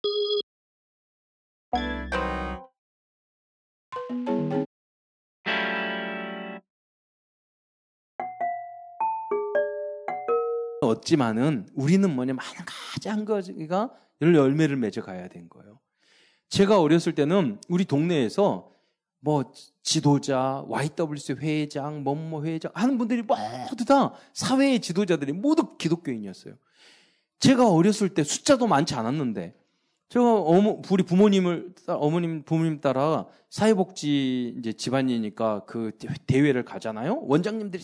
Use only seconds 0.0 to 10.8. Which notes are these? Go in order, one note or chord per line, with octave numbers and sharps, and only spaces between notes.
G#4
C2 A3 B3 D4 E4 G#6 A6
D#3 F#3 C4 D#4 B4 G5
B4 C6
B3
G3 B3 E4 G#4 C#5 A5
D#3
C4 D#4 G#4 C#5 G5
F#3 G3 A3 C#4 E4 F4
F#5
F5
A5
G#4
D5
F#5
A#4